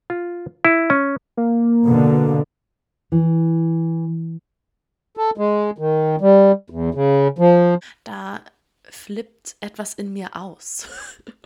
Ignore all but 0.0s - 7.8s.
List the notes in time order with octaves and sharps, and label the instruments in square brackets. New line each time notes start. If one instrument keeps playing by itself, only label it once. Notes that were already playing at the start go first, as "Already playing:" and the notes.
[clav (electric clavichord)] F4
E4
C#4
[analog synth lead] A#3
[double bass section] B2 D3
[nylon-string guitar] E3
[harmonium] A4
G#3
D#3
G3
E2
C#3
F3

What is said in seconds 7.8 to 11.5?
da flippt etwas in mir aus.